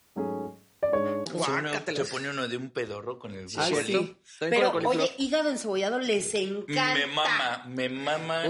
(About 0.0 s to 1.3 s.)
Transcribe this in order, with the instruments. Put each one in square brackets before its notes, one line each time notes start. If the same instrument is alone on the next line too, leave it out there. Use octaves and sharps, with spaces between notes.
[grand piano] G#2 F#3 A3 C#4 G#4
[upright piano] D5
[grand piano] G#2 G#3 D4 [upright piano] C#5